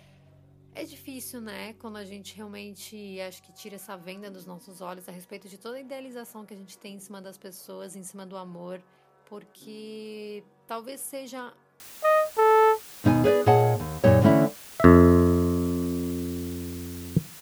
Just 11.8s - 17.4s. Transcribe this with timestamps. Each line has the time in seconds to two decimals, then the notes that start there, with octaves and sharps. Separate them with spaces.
12.04 D#5
12.38 A4
13.04 D#2 B2 D#4 A4 G#5
13.24 G#4 B4 C#5 D5
13.46 A#2 G#4 C#5 D#5 F#5 A5
13.80 D#2
14.04 F#2 A#2 D#4 G4 C#5
14.22 D3 E3 A3 C#4 E4
14.80 F2 E5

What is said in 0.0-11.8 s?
É difícil, né? Quando a gente realmente acho que tira essa venda dos nossos olhos a respeito de toda a idealização que a gente tem em cima das pessoas, em cima do amor, porque talvez seja